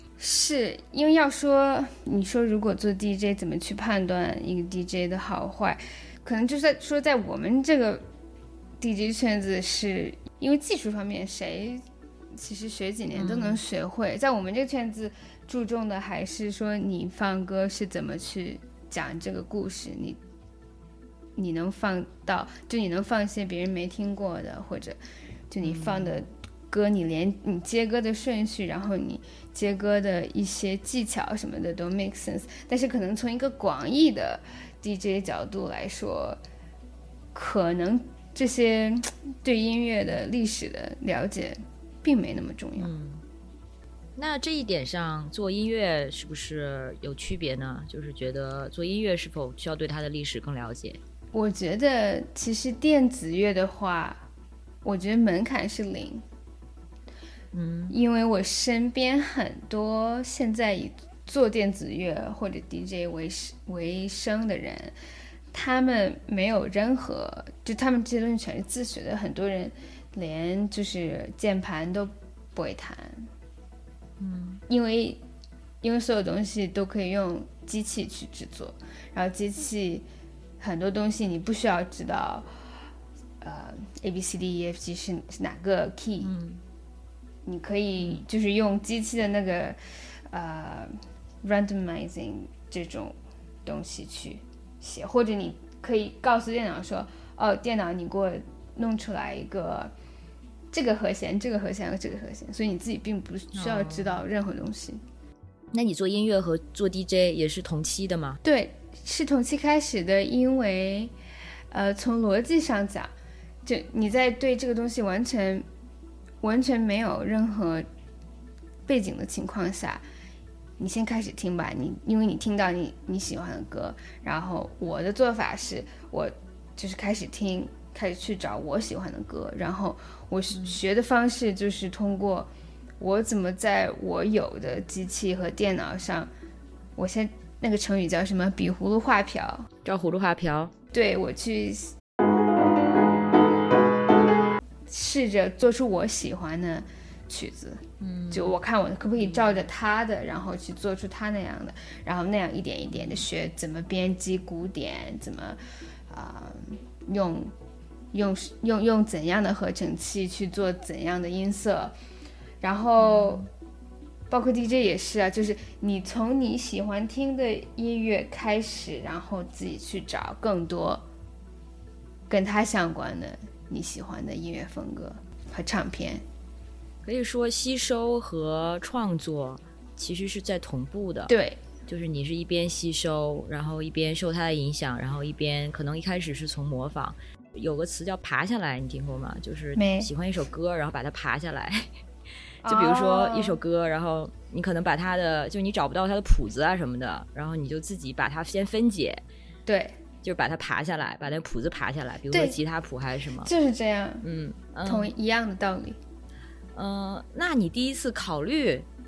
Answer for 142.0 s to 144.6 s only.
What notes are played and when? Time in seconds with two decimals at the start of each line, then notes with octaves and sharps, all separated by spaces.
142.19 G#2 G#3 B3 G#4
142.29 F#4
142.37 G#4
142.48 F4
142.57 G#2 G#3 B3 D4
142.66 F4
142.76 D4
142.86 F#4
142.95 G#2 G#3 B3 G#4
143.33 G#2 G#3 B3 A4
143.71 B2 G#3 B3 B4
144.08 B2 G#3 B3 A4
144.28 G#4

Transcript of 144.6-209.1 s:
试着做出我喜欢的曲子，嗯，就我看我可不可以照着他的，然后去做出他那样的，然后那样一点一点的学怎么编辑鼓点，怎么啊用用用用怎样的合成器去做怎样的音色，然后。包括 DJ 也是啊，就是你从你喜欢听的音乐开始，然后自己去找更多 跟他相关的你喜欢的音乐风格和唱片。可以说，吸收和创作其实是在同步的。对，就是你是一边吸收，然后一边受他的影响，然后一边可能一开始是从模仿。有个词叫“爬下来”，你听过吗？就是喜欢一首歌，然后把它爬下来。就比如说一首歌，然后你可能把它的，就你找不到它的谱子啊什么的，然后你就自己把它先分解，对，就是把它爬下来，把那个谱子爬下来，比如说吉他谱还是什么，就是这样，嗯，同一样的道理。嗯，那你第一次考虑